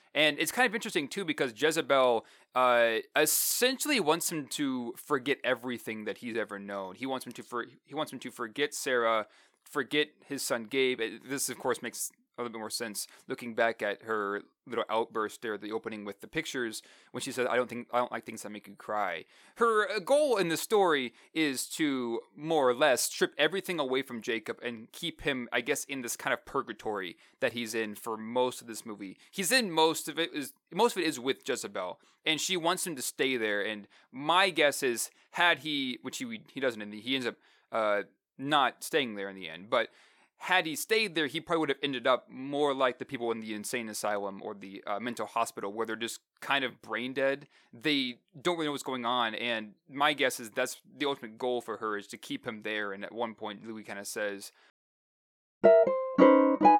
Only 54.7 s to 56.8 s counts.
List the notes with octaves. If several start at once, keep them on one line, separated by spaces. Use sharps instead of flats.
A#4 E5
C5
C#4 D#4 B4 C5
D#4 B4 G#5